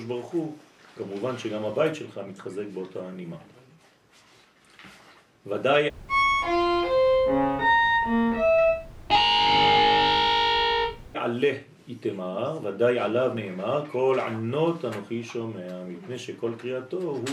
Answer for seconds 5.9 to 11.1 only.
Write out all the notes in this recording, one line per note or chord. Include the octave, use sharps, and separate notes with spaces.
C#6
F4
C5
C#3
A#5
A#3
E5
G#4 A#4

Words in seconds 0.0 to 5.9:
ברוך הוא, כמובן שגם הבית שלך מתחזק באותה נימה. ודאי